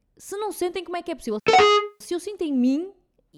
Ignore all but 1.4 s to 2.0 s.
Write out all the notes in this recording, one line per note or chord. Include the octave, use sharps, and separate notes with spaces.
A4
F#5
G#4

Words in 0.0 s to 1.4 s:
Se não sentem, como é que é possível?